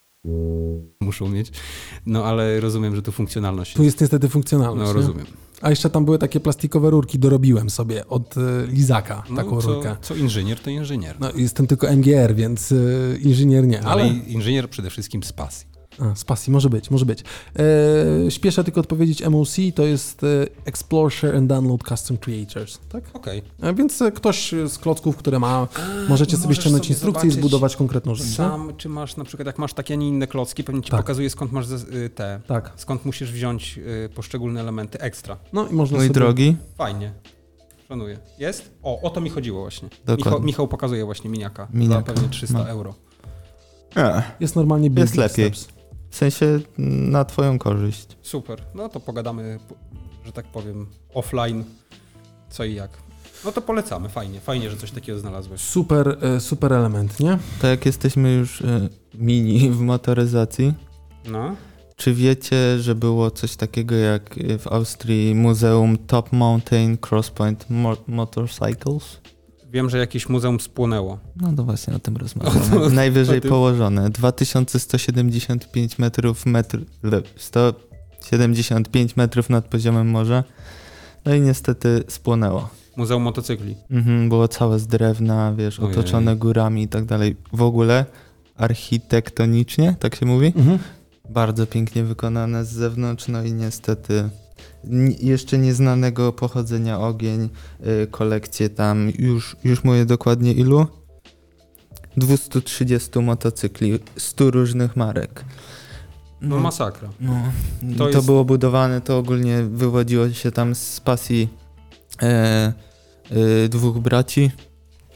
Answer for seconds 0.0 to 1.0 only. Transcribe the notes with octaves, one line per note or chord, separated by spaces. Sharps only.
E2